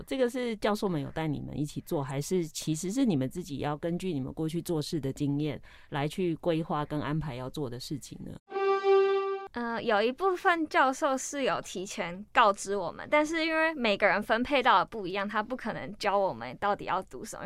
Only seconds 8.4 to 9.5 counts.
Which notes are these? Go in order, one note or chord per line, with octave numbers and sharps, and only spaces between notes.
G4